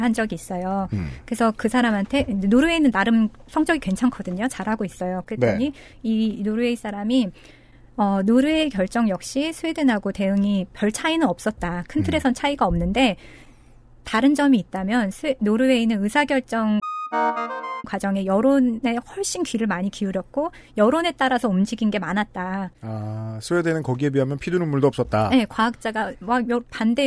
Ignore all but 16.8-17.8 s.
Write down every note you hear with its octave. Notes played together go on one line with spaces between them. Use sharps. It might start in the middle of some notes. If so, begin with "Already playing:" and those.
D#6
A#3 D#4 F#5
A#3 F5 D#6
C5
C6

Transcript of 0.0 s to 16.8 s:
한 적이 있어요. 음. 그래서 그 사람한테 노르웨이는 나름 성적이 괜찮거든요. 잘하고 있어요. 그랬더니 네. 이 노르웨이 사람이 어, 노르웨이 결정 역시 스웨덴하고 대응이 별 차이는 없었다. 큰 틀에선 차이가 없는데 다른 점이 있다면 스- 노르웨이는 의사결정